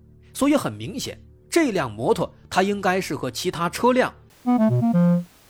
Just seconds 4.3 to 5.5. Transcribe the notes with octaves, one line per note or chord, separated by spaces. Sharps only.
B3
A3
B2
A#3
F3